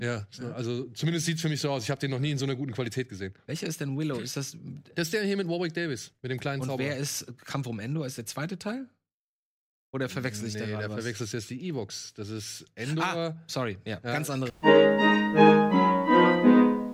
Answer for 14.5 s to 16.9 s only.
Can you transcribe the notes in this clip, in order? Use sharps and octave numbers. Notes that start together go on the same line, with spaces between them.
D#3 G#3 C#4 A#5
G#3 D#4 A#5
D#3 G#3 D#4 G#5
F#3 C#4 B5
F3 B3 D#4 B5
G#3 B3 D#4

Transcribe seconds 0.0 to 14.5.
ja, so, also zumindest sieht's für mich so aus. Ich habe den noch nie in so einer guten Qualität gesehen. Welcher ist denn Willow? Ist das. Das ist der hier mit Warwick Davis, mit dem kleinen Und Zauberer. wer ist Kampf um Endor? Ist der zweite Teil? Oder verwechsel ich nee, da der gerade was? verwechselt jetzt die Evox. Das ist Endor. Ah, sorry, ja, ja, ganz andere.